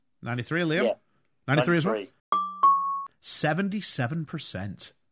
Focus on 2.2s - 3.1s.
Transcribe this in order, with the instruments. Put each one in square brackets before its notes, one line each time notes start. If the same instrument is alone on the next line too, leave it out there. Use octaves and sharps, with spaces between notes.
[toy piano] D6
C#6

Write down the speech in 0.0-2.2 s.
93, Liam? Yeah. 93 as well?